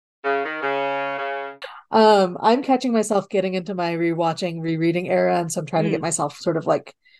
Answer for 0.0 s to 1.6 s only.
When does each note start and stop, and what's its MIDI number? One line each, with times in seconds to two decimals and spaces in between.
0.24 0.43 49
0.44 0.59 51
0.62 1.17 49
1.18 1.50 49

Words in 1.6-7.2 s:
Um, I'm catching myself getting into my rewatching, rereading era, and so I'm trying to get Mm, myself sort of like,